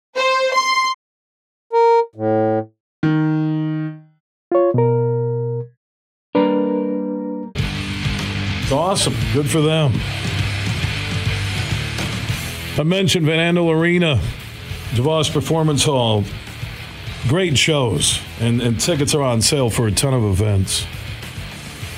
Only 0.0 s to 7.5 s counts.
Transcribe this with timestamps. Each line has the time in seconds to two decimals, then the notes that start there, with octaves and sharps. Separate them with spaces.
0.16 C5
0.53 C6
1.73 A#4
2.15 A2
3.03 D#3
4.52 F4 C#5
4.74 B2 A#4
6.35 G3 A#3 D4 A#4 B4